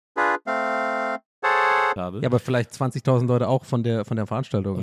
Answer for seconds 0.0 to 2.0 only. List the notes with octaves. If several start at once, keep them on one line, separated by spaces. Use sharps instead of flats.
D4 F4 G#4 B4
A3 C4 F5
G#4 A4 C5 C#5 F#5 A5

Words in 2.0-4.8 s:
habe. Ja, aber vielleicht 20.000 Leute auch von der, von der Veranstaltung.